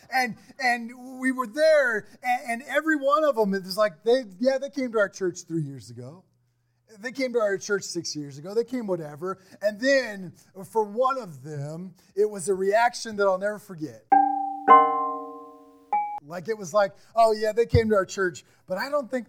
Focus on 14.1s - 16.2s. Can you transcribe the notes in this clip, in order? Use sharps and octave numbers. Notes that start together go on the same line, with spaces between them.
D4 G5
C#4 D4 A#4 D#5 F#5 C6
G#5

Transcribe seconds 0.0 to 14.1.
And and we were there, and, and every one of them, it was like, they yeah, they came to our church three years ago. They came to our church six years ago. They came whatever. And then for one of them, it was a reaction that I'll never forget.